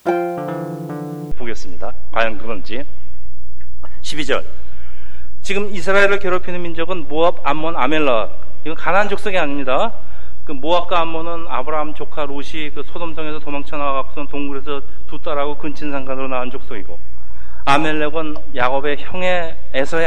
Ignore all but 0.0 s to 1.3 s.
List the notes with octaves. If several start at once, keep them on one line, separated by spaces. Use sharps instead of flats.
F3 F4 C5 G5
D3
E3
D3